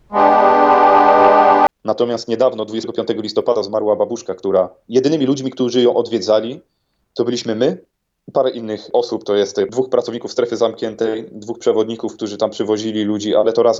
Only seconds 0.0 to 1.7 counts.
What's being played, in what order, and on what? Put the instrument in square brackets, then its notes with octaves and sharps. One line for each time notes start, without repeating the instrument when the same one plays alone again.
[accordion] G#3 B3 D4 G4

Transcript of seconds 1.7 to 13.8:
Natomiast niedawno, 25 listopada, zmarła babuszka, która jedynymi ludźmi, którzy ją odwiedzali, to byliśmy my parę innych osób. To jest dwóch pracowników strefy zamkniętej, dwóch przewodników, którzy tam przywozili ludzi, ale to raz